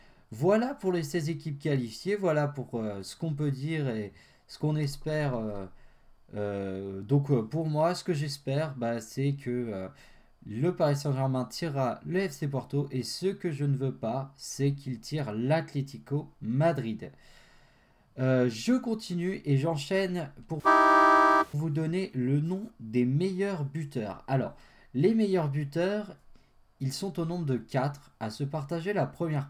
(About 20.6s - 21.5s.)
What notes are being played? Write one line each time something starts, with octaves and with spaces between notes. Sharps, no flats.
D#4 E4 G4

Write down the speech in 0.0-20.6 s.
Voilà pour les 16 équipes qualifiées, voilà pour euh, ce qu'on peut dire et ce qu'on espère euh, Euh, donc pour moi, ce que j'espère, bah, c'est que le Paris Saint-Germain tirera le FC Porto et ce que je ne veux pas, c'est qu'il tire l'Atlético Madrid. je continue et j'enchaîne pour